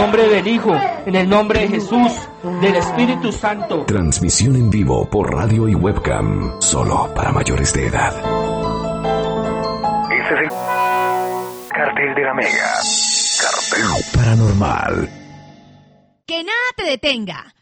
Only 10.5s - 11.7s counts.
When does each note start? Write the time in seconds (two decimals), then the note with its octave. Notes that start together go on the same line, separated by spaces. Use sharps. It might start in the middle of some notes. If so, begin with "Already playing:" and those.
Already playing: B2 F#3
10.67 B4